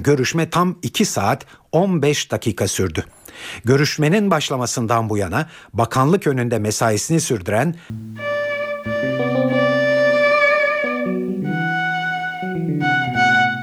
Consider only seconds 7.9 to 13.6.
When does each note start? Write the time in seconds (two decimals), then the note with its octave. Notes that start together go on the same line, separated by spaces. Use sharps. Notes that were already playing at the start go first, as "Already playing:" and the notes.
Already playing: A2
8.19 D5
8.86 A2 D5
9.03 C3
9.19 B3
9.35 C4
9.52 C4 D5
10.84 B3
11.06 F#3
11.28 G3
11.42 D3
11.49 E3 F#5
12.42 F#3
12.55 E3
12.68 D3
12.82 C3 F#5
13.07 B2
13.15 A2 F#5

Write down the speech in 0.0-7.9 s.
görüşme tam 2 saat 15 dakika sürdü. Görüşmenin başlamasından bu yana bakanlık önünde mesaisini sürdüren